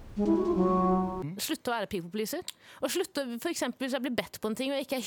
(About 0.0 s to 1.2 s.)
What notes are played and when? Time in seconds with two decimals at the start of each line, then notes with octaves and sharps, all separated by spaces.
0.17 G#3
0.26 E4
0.36 F#4
0.46 F4
0.56 F#3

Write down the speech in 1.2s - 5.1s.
Slutte å være people pleaser. Og slutte, for eksempel, Hvis jeg blir bedt på en ting og jeg ikke er